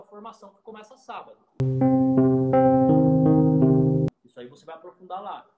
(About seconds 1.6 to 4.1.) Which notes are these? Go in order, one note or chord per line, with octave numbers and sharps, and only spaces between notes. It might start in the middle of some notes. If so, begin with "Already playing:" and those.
Already playing: C3
C4
C3
C4
D#3
D#3
C3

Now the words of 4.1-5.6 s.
Isso aí você vai aprofundar lá.